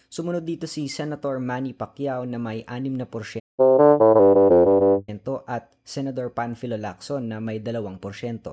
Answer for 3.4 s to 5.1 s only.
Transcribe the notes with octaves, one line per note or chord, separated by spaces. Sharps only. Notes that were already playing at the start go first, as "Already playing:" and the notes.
C3
D3
A2
A2
G2
G2
F2
G2
G2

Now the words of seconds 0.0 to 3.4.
Sumunod dito si Senator Manny Pacquiao na may 6%